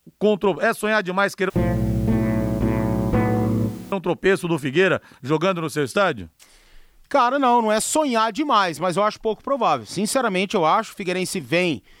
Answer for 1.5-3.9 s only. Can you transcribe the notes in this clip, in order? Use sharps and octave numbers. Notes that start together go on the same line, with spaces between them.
B1 A2 F3
B1 A2 A3
B1 A2
B1 A2 B3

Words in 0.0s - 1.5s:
contra, é sonhar demais querer